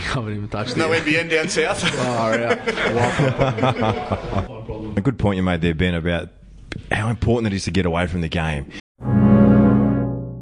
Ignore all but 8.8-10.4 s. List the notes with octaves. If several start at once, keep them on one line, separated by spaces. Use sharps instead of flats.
B1 G2 B2 F3 G#3 C#4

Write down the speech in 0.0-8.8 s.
I haven't even touched No it. NBN down south. Oh, yeah. A good point you made there, Ben, about how important it is to get away from the game.